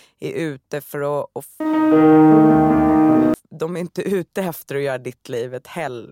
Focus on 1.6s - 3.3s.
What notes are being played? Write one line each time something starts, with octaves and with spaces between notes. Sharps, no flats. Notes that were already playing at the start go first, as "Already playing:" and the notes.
Already playing: D#4
D#4
D#3
D#4
A3
D#2
D#2
D#4
B2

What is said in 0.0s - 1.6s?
är ute för att, och